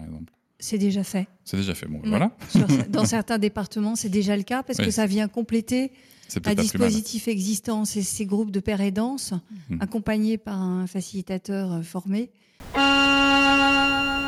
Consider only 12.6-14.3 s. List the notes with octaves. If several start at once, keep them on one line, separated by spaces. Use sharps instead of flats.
C#4 F6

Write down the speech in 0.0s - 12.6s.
exemple? C'est déjà fait. C'est déjà fait. Bon, Ouais. voilà. Dans certains départements, c'est déjà le cas parce Oui. que ça vient compléter un dispositif existant. C'est ces groupes de pères aidance Mhm. accompagnés par un facilitateur euh, formé